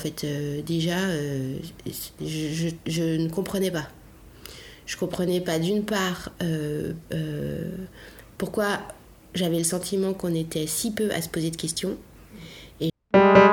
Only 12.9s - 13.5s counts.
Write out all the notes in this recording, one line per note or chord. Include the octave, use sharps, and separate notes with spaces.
G3 G#3
G3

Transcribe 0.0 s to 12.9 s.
fait, euh, déjà, je, je, ne comprenais pas. Je comprenais pas d'une part pourquoi j'avais le sentiment qu'on était si peu à se poser de questions et